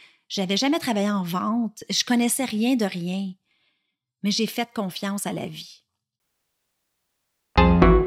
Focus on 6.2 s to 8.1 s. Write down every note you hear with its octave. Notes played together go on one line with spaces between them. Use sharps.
C2 F2 G#4 C5 A5
G#1 E3 F#4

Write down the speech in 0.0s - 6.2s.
J'avais jamais travaillé en vente. Je connaissais rien de rien. Mais j'ai fait confiance à la vie.